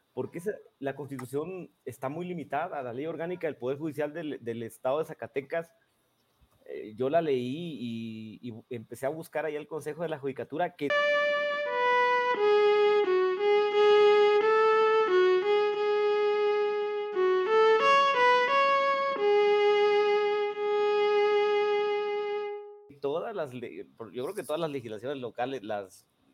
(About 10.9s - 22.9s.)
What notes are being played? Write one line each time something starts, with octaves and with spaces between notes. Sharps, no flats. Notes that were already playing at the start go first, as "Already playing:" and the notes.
Already playing: D5
B4
G#4
F#4
G#4
G#4
A4
F#4
G#4
G#4
F#4
A4
C#5
B4
C#5
G#4
G#4